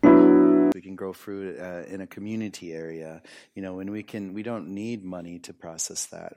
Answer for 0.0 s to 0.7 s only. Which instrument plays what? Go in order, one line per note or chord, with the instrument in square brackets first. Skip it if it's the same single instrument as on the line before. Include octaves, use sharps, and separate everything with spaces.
[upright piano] F#3 B3 E4 [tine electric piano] D4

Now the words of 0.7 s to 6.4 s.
We can grow food uh, in a community area. You know, and we can, we don't need money to process that.